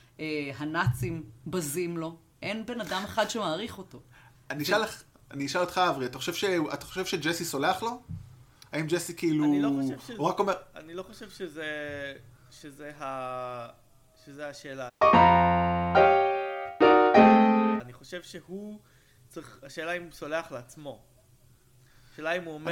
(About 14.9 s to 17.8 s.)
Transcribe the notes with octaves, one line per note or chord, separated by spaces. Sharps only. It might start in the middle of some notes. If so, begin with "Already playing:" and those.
D#5 C#6 D6
F2 A#5 B5
G4 C#5 D#5 F5 G5 F6
D#4 F#4 A#4 D5
G#3 A3 C4 G#4 D#5 G5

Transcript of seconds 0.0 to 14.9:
אה, הנאצים בזים לו, אין בן אדם אחד שמעריך אותו. אני אשאל לך- אני אשאל אותך, אברי, אתה חושב ש- אתה חושב שג'סי סולח לו? האם ג'סי כאילו... אני לא חושב שזה... הוא רק אומר... אני לא חושב שזה... שזה ה... שזה השאלה.